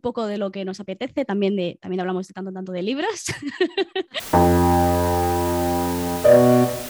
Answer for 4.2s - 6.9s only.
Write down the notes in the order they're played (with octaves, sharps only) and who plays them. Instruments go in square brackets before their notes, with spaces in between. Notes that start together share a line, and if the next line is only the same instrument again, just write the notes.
[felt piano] F2
[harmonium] B2 [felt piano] B4 D5 D#5